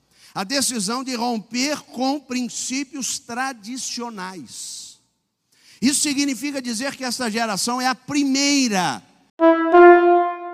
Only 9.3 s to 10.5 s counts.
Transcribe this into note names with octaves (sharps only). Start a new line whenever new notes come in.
E4
F4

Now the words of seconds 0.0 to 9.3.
a decisão de romper com princípios tradicionais. Isso significa dizer que essa geração é a primeira